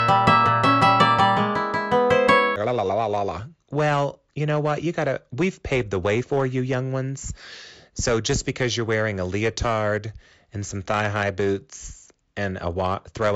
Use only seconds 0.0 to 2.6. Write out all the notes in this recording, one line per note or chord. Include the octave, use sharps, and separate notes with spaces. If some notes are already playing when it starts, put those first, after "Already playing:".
Already playing: A#2 E5
G3
A#3 E5
A#2
C#4 E5
G3 E5
A#3 D5
G3 D5
G#3
E4
E4
B3
E4 C5
E4 C#5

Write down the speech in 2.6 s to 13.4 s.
la la la la la. Well, you know what? You gotta, we've paved the way for you, young ones. So just because you're wearing a leotard and some thigh high boots and a wa- throw